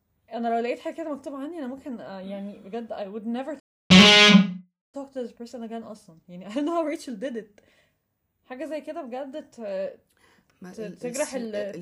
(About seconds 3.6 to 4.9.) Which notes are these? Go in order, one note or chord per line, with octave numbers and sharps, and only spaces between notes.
F#3
G#3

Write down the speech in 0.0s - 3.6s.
أنا لو لقيت حاجة كده مكتوبة عني أنا ممكن آه، يعني بجد I would never